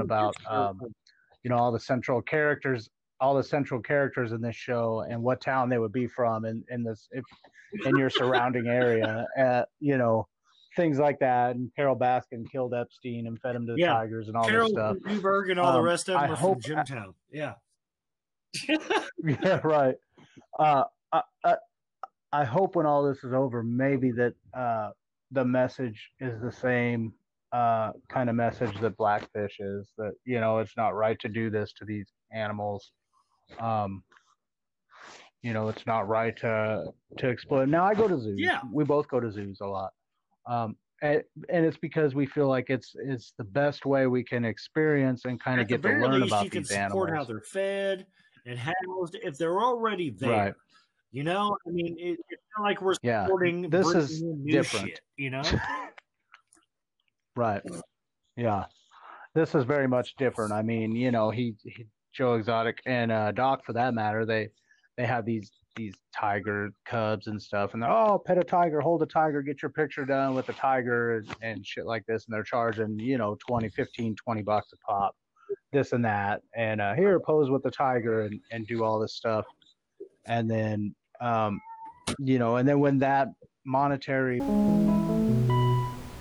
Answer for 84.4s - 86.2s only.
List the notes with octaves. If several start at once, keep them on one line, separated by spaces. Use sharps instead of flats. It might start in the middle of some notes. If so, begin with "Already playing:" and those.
Already playing: C#4
G#3
E3
E4
A3
B2
B2 B5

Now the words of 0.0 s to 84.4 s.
about um, you know all the central characters all the central characters in this show and what town they would be from and in this if, in your surrounding area uh, you know things like that and carol baskin killed epstein and fed him to the Yeah. tigers and all Carol this stuff Newberg and all the Um, rest of them I are hope- from Jimtown. yeah. yeah right uh, I, I, I hope when all this is over maybe that uh, the message is the same uh, kind of message that blackfish is that you know it's not right to do this to these animals um, you know it's not right to to exploit now i go to zoos Yeah. we both go to zoos a lot um, and, and it's because we feel like it's it's the best way we can experience and kind of get to learn least, about you can these support animals how they're fed and housed if they're already there. Right. You know, I mean, it, it's not like we're Yeah. supporting This is different. shit, you know, Right. Yeah. This is very much different. I mean, you know, he, he Joe Exotic and uh, Doc, for that matter, they they have these these tiger cubs and stuff, and they're oh, pet a tiger, hold a tiger, get your picture done with a tiger and, shit like this, and they're charging you know 20, 15, 20 bucks a pop, this and that, and uh, here pose with the tiger and and do all this stuff, and then um, you know, and then when that monetary